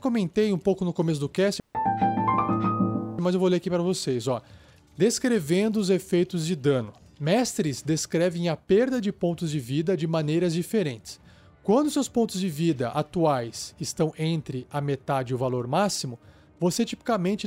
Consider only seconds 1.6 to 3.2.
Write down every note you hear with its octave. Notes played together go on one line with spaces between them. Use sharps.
A5
A2 G5
A2 G5
A2 A5
C6
A2
D6
A2 D#6
A2 D#6
A2
A2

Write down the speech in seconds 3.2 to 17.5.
mas eu vou ler aqui para vocês, ó. Descrevendo os efeitos de dano. Mestres descrevem a perda de pontos de vida de maneiras diferentes. Quando seus pontos de vida atuais estão entre a metade e o valor máximo, você tipicamente